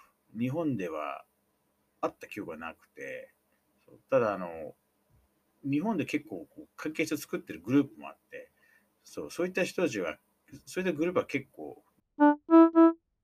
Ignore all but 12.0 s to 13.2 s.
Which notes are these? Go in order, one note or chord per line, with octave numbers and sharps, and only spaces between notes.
D4
E4
E4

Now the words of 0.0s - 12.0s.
う、日本では会った記憶がなくて、ただあの、日本で結構こう関係性を作ってるグループもあって、そう、そういった人たちは、そういったグループは結構